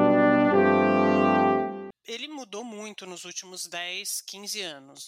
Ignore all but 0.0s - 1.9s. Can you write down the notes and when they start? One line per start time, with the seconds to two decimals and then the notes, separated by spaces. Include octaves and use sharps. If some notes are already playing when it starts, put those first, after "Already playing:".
Already playing: B1 B2 G3 D4
0.50 G2 F3 A3 C4 G4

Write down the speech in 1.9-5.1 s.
ele mudou muito nos últimos 10, 15 anos.